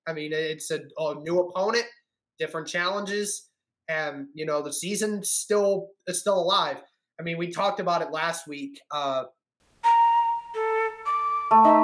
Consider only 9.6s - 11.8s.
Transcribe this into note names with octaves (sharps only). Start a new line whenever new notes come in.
A#5
A4
D6
A3
D#4 E5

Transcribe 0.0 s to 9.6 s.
I mean, it's a, a new opponent, different challenges, and you know the season still is still alive. I mean, we talked about it last week. Uh,